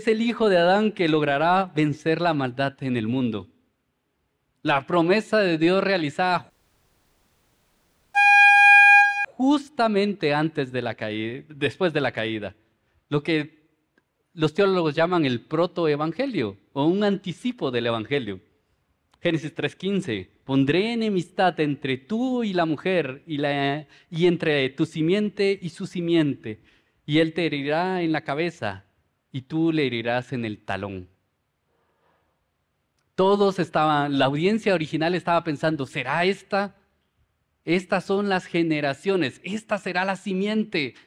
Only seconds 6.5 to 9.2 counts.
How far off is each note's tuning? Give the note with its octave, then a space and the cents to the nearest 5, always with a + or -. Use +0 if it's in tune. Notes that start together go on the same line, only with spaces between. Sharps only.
G#5 -35